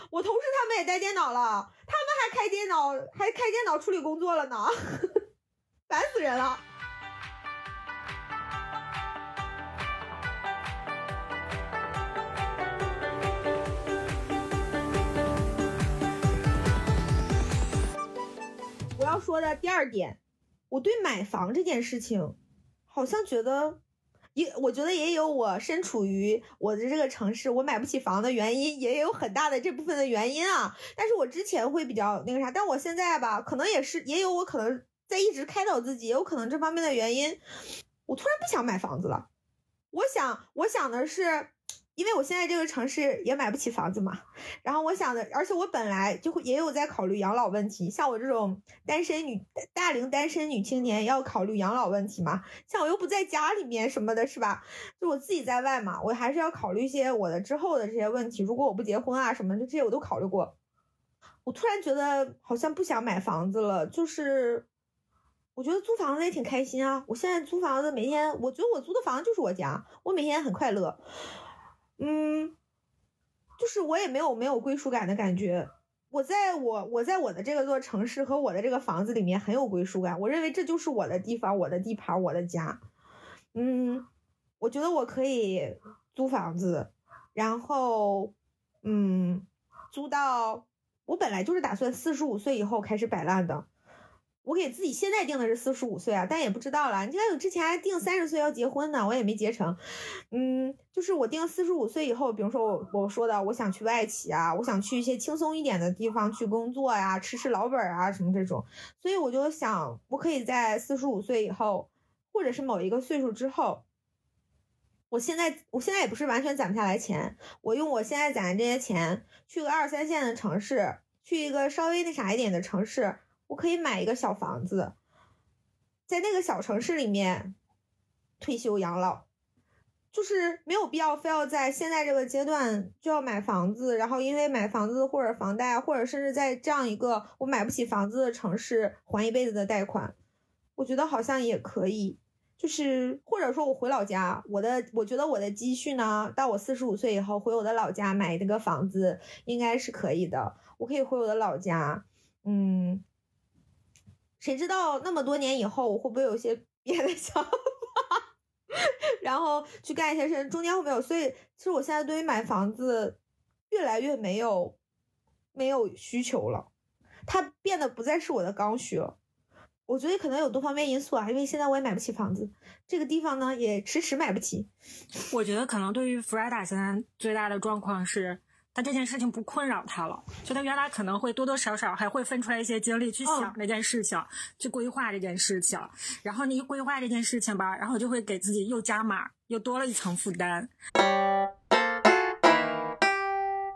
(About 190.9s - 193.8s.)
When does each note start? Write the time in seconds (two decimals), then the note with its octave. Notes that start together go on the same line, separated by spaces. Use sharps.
190.95 G3 C#5
191.71 A#3 A4 C5
192.05 F4 F#4 G#4 A4
192.44 D#3 E3 A#3 E4 B5
193.02 G4